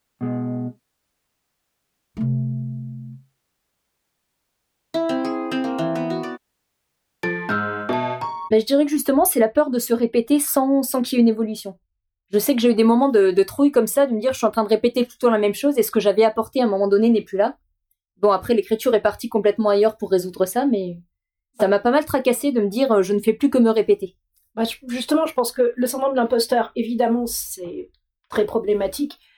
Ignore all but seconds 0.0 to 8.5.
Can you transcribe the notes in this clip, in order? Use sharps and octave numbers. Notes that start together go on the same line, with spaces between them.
B2 G#3
C3 A3
E4
C4
G#4
C4
A#3
E3
B3
F#4
D5
F3 A4 A6 D7
G#2 E6 F6 G6
B2 E5 A5
A#5 C#6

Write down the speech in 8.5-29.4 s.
Bah, je dirais que justement, c'est la peur de se répéter sans, sans qu'il y ait une évolution. Je sais que j'ai eu des moments de, trouille comme ça, de me dire, je suis en train de répéter tout le temps la même chose, et ce que j'avais apporté à un moment donné n'est plus là. Bon, après, l'écriture est partie complètement ailleurs pour résoudre ça, mais ça m'a pas mal tracassé de me dire, je ne fais plus que me répéter. Bah, justement, je pense que le syndrome de l'imposteur, évidemment, c'est très problématique.